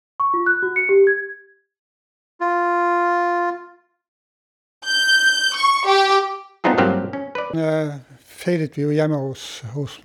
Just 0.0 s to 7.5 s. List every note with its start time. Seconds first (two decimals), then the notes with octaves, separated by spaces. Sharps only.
0.20 C#6
0.34 F4
0.46 F#6
0.63 F#4
0.76 C#7
0.89 G4
1.07 G#6
2.41 F4
4.86 G6
5.55 C#6
5.86 G4
6.64 B3 C4 D4 D#4 F4 G#4
6.78 G2 F#3 A#3 C4 F4 G4
7.13 C#4
7.35 B4 D5